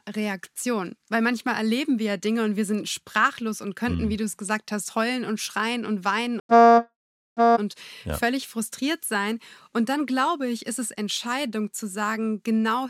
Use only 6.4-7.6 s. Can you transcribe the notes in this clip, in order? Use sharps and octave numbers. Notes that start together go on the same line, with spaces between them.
A#3
A#3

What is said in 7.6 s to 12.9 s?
und ja. völlig frustriert sein. Und dann glaube ich, ist es Entscheidung zu sagen, genau